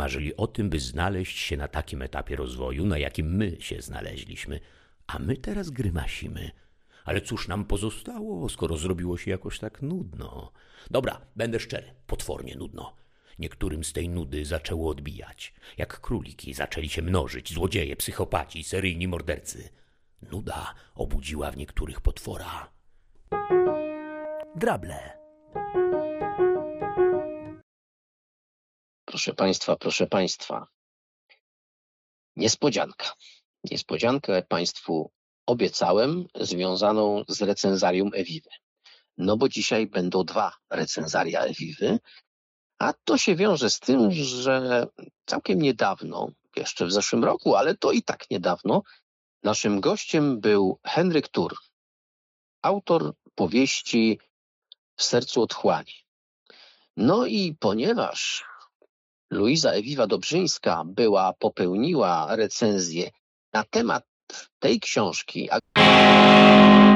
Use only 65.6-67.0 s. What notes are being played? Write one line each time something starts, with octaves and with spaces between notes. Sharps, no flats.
G#3 C4 F#4